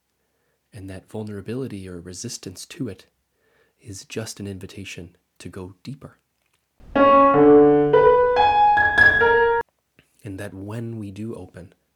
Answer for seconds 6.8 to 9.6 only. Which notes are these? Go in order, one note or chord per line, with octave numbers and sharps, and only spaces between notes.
C#4
D3
B4
G#5
G#6
G#6
A#4